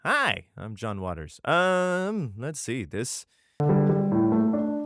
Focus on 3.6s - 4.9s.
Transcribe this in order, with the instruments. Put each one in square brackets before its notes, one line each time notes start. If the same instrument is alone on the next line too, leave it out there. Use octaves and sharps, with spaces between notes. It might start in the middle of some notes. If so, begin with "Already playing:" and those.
Already playing: [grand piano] D3
G3
G3
A2
A3
D4